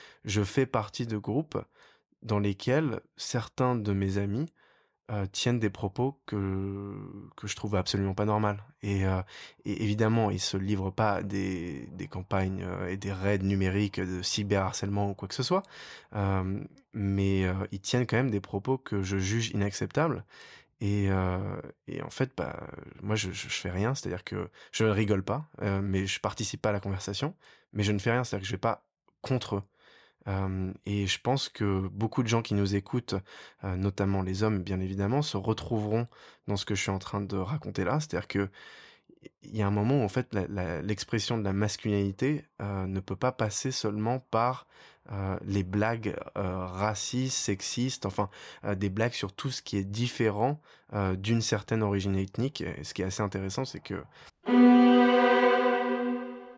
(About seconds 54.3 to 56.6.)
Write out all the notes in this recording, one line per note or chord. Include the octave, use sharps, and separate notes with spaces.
B3 G4 C5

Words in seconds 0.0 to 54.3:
je fais partie de groupes dans lesquels certains de mes amis euh, tiennent des propos que que je trouve absolument pas normal. Et, euh, et évidemment ils se livrent pas des des campagnes euh, et des raids numériques de cyberharcèlement ou quoi que ce soit. Euh, mais ils tiennent quand même des propos que je juge inacceptables. Et, et en fait bah moi je, je fais rien. C'est à dire que je rigole pas mais je participe pas à la conversation. Mais je ne fais rien. C'est à dire que je vais pas contre eux euh, et je pense que beaucoup de gens qui nous écoutent, euh, notamment les hommes bien évidemment, se retrouveront dans ce que je suis en train de raconter là. C'est-à-dire que il y a un moment où en fait l'expression de la masculinité euh, ne peut pas passer seulement par les blagues racistes, sexistes, enfin des blagues sur tout ce qui est différent d'une certaine origine ethnique. Et ce qui est assez intéressant, c'est que